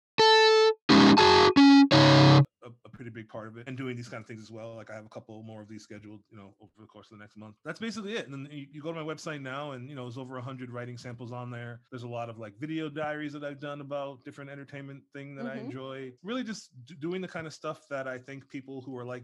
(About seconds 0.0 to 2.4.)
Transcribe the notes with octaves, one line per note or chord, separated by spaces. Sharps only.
A4
G#3 C#4 D#4 G4
F#4 G#4 A5
C#4
C#3 D#4 C#5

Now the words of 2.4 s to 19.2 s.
a, a pretty big part of it and doing these kind of things as well. Like i have a couple more of these scheduled you know over the course of the next month. That's basically it. And then you, you go to my website now and you know there's over 100 writing samples on there. There's a lot of like video diaries that i've done about different entertainment thing that i Mhm. enjoy. Really just d- doing the kind of stuff that i think people who are like